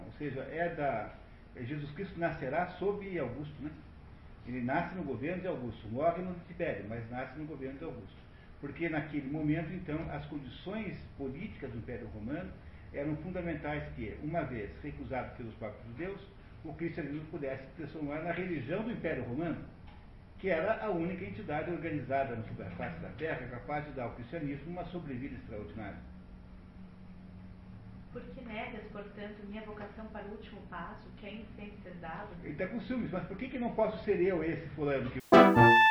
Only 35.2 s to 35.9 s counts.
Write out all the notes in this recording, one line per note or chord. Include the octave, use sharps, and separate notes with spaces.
G3 B3 E4
A#2 A5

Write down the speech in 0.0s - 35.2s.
Ou seja, é da. Jesus Cristo nascerá sob Augusto, né? Ele nasce no governo de Augusto, morre no Tibério, mas nasce no governo de Augusto. Porque naquele momento, então, as condições políticas do Império Romano eram fundamentais que, uma vez recusado pelos próprios judeus, o cristianismo pudesse se transformar na religião do Império Romano, que era a única entidade organizada na superfície da Terra capaz de dar ao cristianismo uma sobrevida extraordinária. Por que negas, portanto, minha vocação para o último passo, que ainda tem que ser dado? Ele está com ciúmes, mas por que, que não posso ser eu esse fulano que